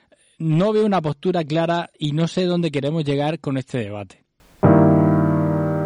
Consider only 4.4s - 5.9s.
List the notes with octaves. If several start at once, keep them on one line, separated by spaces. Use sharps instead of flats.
G2 D#3 A#3 E4